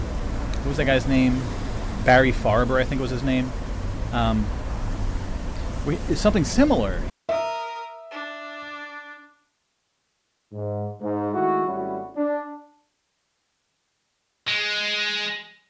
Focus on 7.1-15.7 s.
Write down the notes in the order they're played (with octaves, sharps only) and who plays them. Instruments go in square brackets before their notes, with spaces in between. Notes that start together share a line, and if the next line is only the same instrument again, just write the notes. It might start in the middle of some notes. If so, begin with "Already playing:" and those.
[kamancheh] A#4 D#6 [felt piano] E5
[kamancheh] D4
[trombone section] G#2
G#2
D#3 G#3 A3 E4 F#4
G#1 G3 A3 C#4 E4 F#4
D4
[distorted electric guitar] G#3